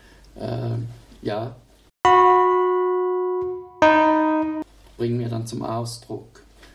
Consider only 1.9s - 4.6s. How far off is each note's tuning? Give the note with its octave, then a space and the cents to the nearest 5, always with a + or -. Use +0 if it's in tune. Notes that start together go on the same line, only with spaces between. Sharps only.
F#4 -25 B5 +0
D#4 +0 B5 +0